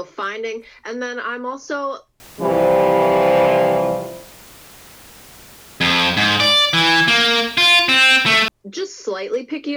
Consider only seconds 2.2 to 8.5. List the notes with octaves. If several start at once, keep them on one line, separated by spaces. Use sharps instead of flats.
C3 E3 F3 G3 E4
F2
G#2
D5
E3
A#3
F4
C4
A3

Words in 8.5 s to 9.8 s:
just slightly picky